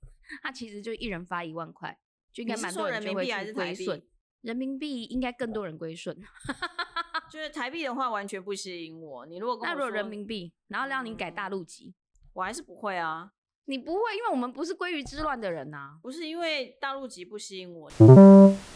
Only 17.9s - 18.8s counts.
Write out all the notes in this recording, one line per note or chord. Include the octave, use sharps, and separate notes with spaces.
A2
C3
G3